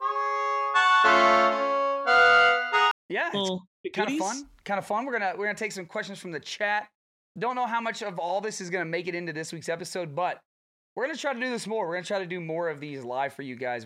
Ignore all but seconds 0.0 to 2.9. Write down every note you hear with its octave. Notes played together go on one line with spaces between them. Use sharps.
G#4 C#5
F#5 A5 C#6
A3 C#4 F4
C#4
B3 F5 F#5
G#4 F#5 A#5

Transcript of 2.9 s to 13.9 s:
yeah, well, it's kind of fun. Kind of fun. We're gonna we're gonna take some questions from the chat. Don't know how much of all this is gonna make it into this week's episode, but we're gonna try to do this more. We're gonna try to do more of these live for you guys.